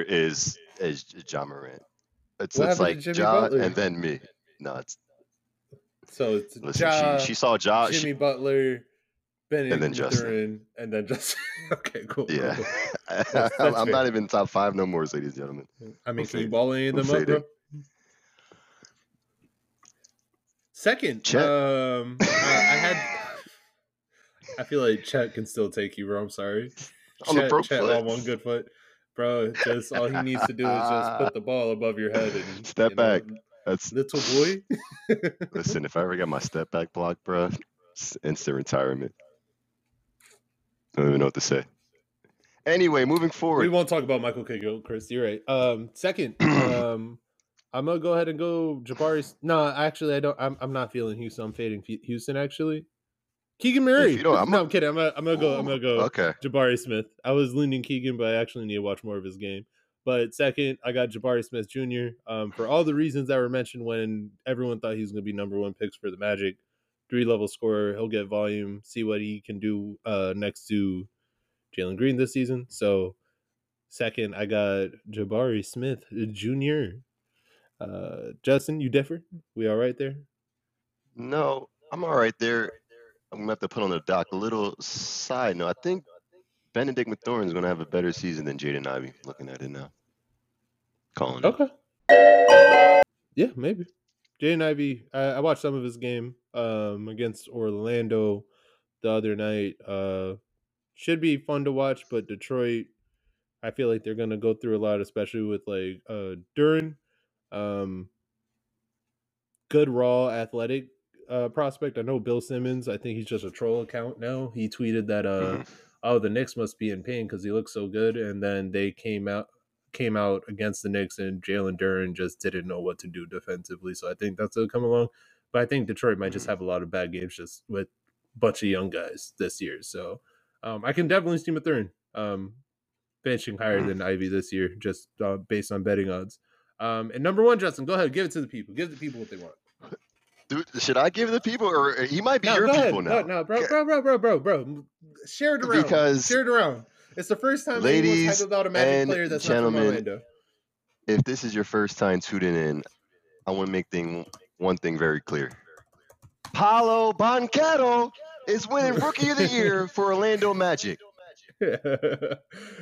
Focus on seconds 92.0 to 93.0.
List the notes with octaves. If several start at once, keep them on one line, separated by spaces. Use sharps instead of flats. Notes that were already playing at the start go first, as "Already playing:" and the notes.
B4 D5 F5
C#5 A5 C6
A#4 F#5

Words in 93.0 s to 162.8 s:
Yeah, maybe. Jaden Ivey, I, I watched some of his game um, against Orlando the other night. Uh, should be fun to watch, but Detroit, I feel like they're gonna go through a lot, especially with like uh Duren. Um, good raw athletic uh prospect. I know Bill Simmons. I think he's just a troll account now. He tweeted that uh Mhm. oh the Knicks must be in pain because he looks so good, and then they came out came out against the Knicks and Jalen Duren just didn't know what to do defensively. So I think that's gonna come along. But I think Detroit might just have a lot of bad games just with a bunch of young guys this year. So um, I can definitely see Mathurin um, finishing higher than Ivey this year, just uh, based on betting odds. Um, and number one, Justin, go ahead, give it to the people. Give the people what they want. Dude, should I give the people, or he might be No, your people ahead. now? No, no, bro, bro, bro, bro, bro, bro. Share it around. Because- Share it around. It's the first time Ladies anyone's about a Magic and player that's gentlemen, not from Orlando. If this is your first time tuning in, I want to make thing one thing very clear. Paolo Banchero is winning Rookie of the Year for Orlando Magic, putting